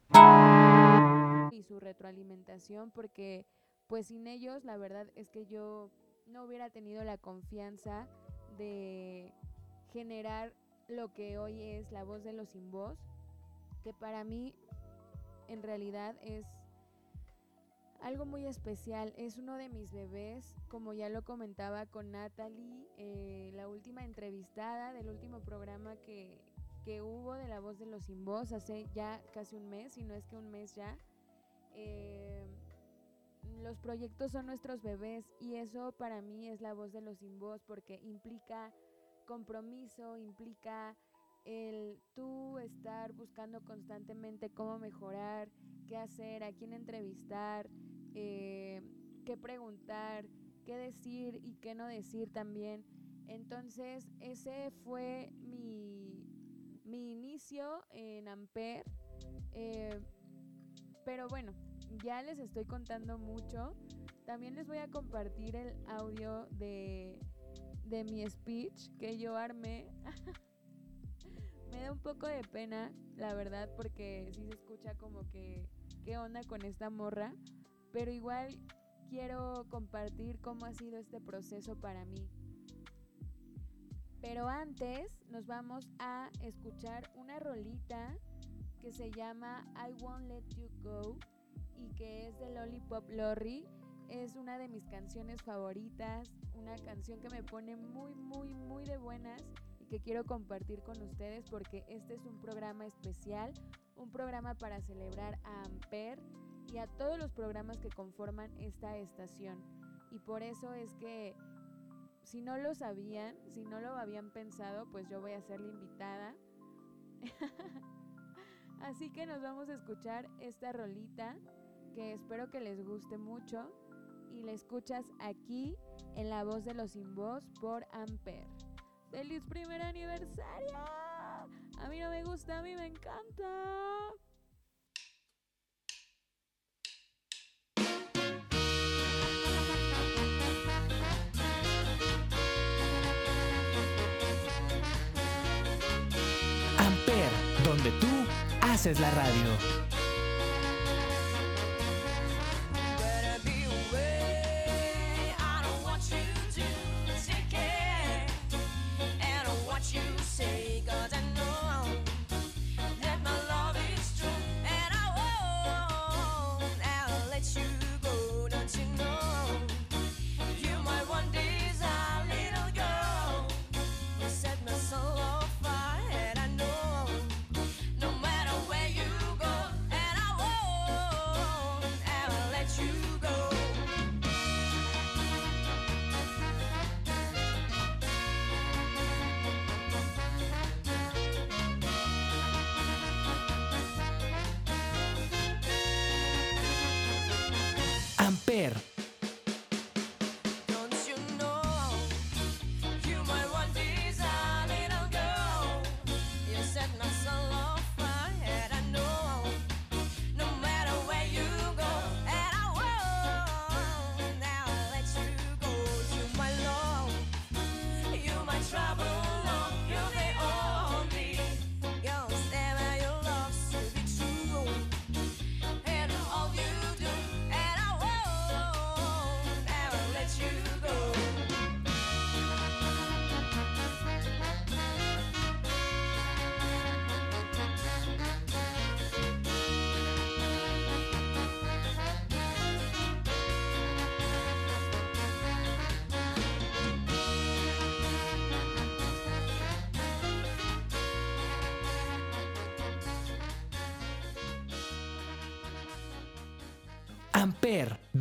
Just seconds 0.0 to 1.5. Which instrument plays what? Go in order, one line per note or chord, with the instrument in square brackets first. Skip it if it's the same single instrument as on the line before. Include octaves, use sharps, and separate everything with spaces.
[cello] D3 [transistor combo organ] G#3 [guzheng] E4 E5 F#5 [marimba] A#5